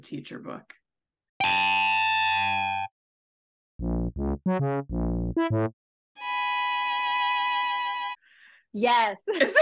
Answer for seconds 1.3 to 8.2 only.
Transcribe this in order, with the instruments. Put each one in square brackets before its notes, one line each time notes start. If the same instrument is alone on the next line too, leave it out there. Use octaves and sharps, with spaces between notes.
[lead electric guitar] G5 A5
[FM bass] A#1
C#2
F#3
C#3
A#1
E4
A2
[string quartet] G#5 B5